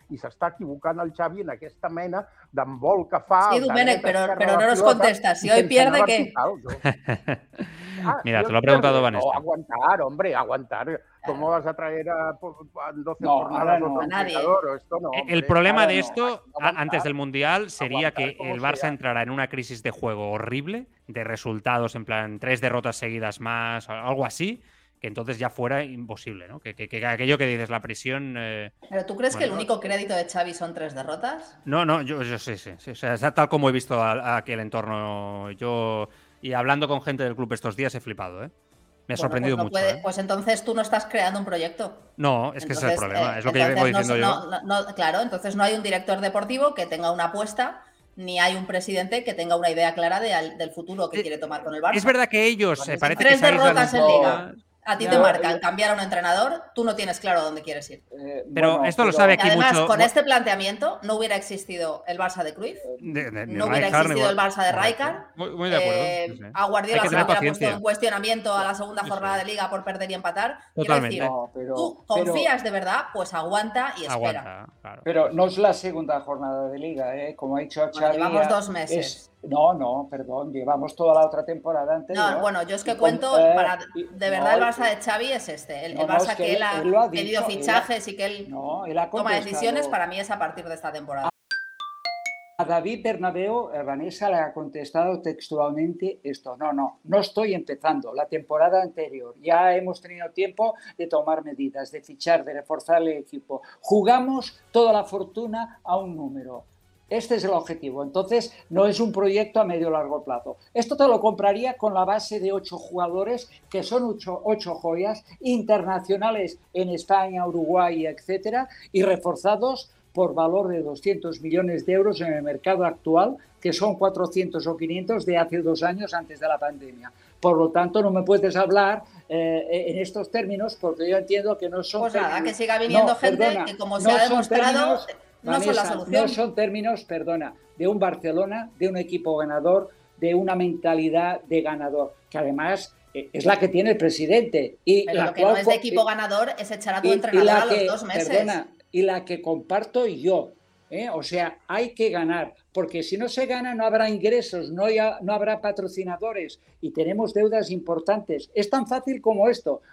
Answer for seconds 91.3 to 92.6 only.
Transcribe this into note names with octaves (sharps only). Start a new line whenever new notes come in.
G6
D6
F5
C#7